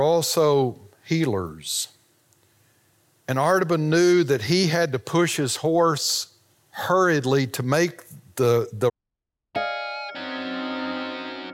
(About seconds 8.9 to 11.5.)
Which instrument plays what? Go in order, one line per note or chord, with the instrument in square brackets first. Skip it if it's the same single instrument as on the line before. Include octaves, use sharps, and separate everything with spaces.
[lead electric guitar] G#4 [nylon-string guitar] D5 D#5 F5 [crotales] F6 C#7
[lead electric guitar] F#3 C#4 [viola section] C4 D#4